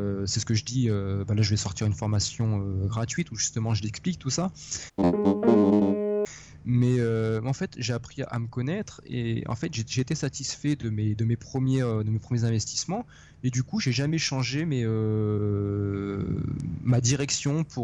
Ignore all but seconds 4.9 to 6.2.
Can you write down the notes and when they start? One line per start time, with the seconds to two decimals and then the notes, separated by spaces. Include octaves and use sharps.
4.98 G2
5.02 F2
5.13 G#3
5.25 G2
5.43 A#3
5.47 A#2 G#3
5.55 G#2
5.64 G2
5.72 G#2
5.81 G2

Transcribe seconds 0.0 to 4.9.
c'est ce que je dis. bah là, je vais sortir une formation gratuite où justement je l'explique tout ça.